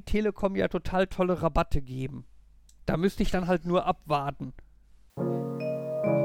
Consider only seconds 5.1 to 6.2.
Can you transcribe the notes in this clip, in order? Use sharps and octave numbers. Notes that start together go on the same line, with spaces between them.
C#3 F3 A#3 C#4 F4
D#5
C#3 E3 G#3 D5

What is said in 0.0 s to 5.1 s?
Telekom ja total tolle Rabatte geben. Da müsste ich dann halt nur abwarten.